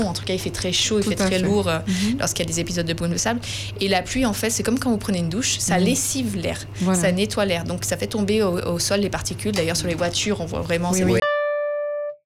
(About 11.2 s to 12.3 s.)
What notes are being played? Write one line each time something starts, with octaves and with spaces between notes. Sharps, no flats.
D5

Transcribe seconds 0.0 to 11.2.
En tout cas, il fait très chaud, il Tout fait très fait. lourd euh, Mhm. lorsqu'il y a des épisodes de brume de sable. Et la pluie, en fait, c'est comme quand vous prenez une douche, ça Mhm. Lessive l'air, Voilà. ça nettoie l'air. Donc ça fait tomber au, au sol les particules. D'ailleurs, sur les voitures, on voit vraiment Oui, ces oui.